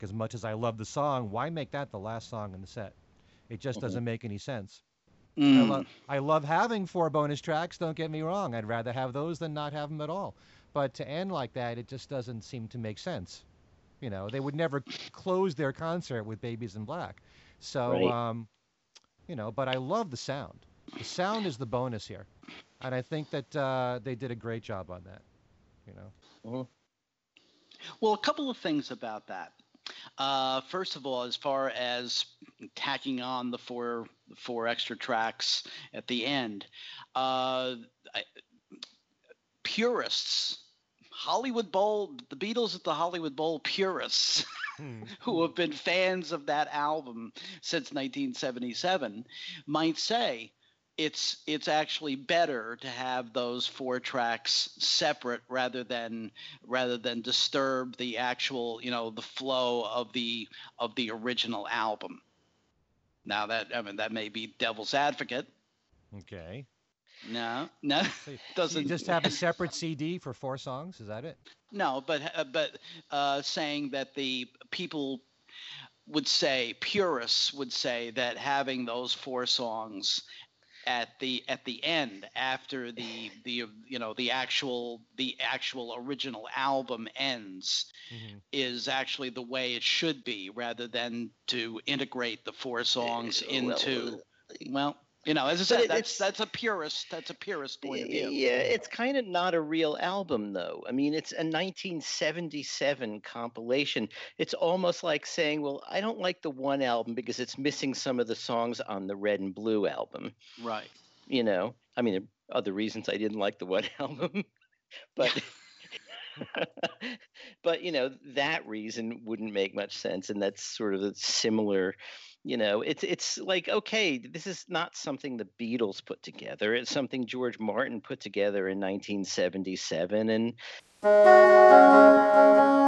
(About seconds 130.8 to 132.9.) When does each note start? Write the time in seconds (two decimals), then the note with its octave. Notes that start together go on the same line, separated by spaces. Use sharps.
131.04 G#3
131.25 F#4
131.47 G#3
131.70 C#4
131.91 G#3
132.12 G#3
132.34 C#4
132.56 C#4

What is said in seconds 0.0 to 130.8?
As much as I love the song, why make that the last song in the set? It just doesn't make any sense. Mm. I, lo- I love having four bonus tracks. Don't get me wrong. I'd rather have those than not have them at all. But to end like that, it just doesn't seem to make sense. You know, they would never close their concert with Babies in Black. So, right. um, you know, but I love the sound. The sound is the bonus here, and I think that uh, they did a great job on that. You know. Mm-hmm. Well, a couple of things about that. Uh, first of all, as far as tacking on the four four extra tracks at the end, uh, I, purists. Hollywood Bowl, the Beatles at the Hollywood Bowl purists hmm. who have been fans of that album since 1977 might say it's it's actually better to have those four tracks separate rather than rather than disturb the actual you know the flow of the of the original album. Now that I mean that may be devil's advocate. Okay. No, no, doesn't. You just have a separate CD for four songs. Is that it? No, but uh, but uh, saying that the people would say purists would say that having those four songs at the at the end after the the you know the actual the actual original album ends mm-hmm. is actually the way it should be rather than to integrate the four songs into well you know, as I said, that's that's a purist. That's a purist point of view. Yeah, it's kind of not a real album, though. I mean, it's a 1977 compilation. It's almost like saying, "Well, I don't like the one album because it's missing some of the songs on the Red and Blue album." Right. You know, I mean, there are other reasons I didn't like the one album, but. but you know that reason wouldn't make much sense and that's sort of a similar you know it's it's like okay this is not something the beatles put together. It's something george martin put together in 1977 and